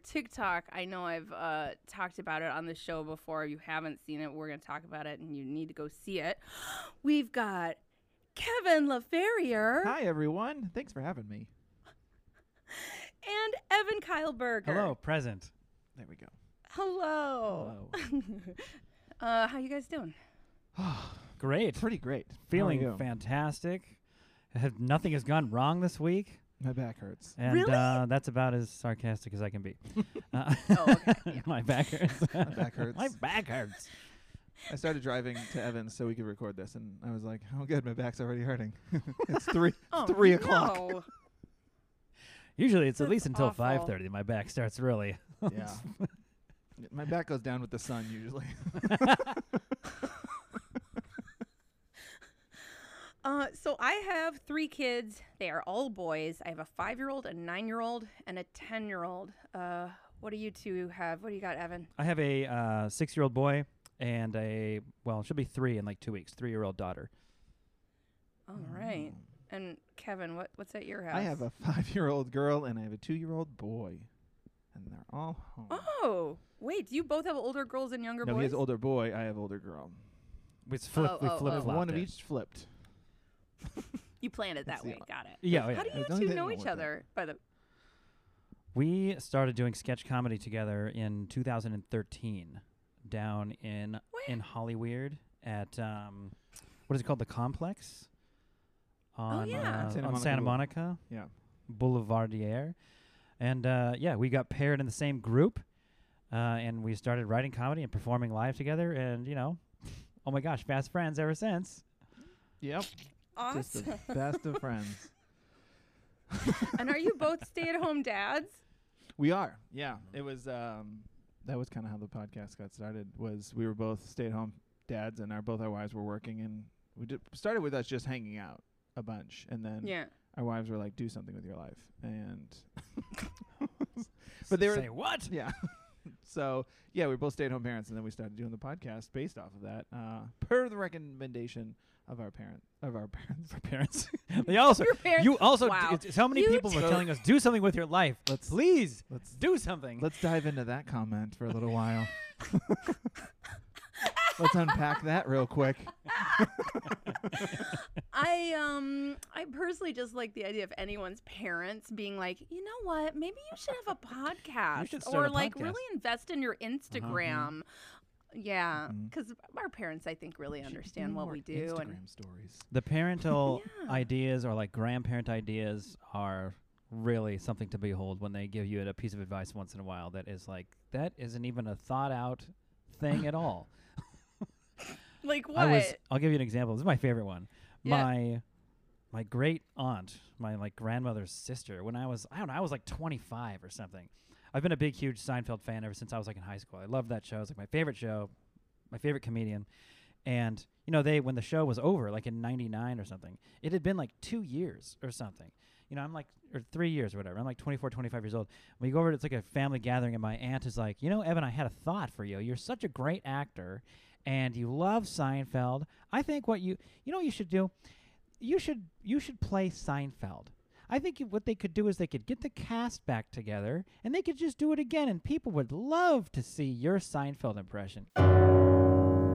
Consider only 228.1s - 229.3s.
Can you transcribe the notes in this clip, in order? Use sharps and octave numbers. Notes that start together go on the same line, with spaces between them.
G#1 F#2 F#3 D5 F#5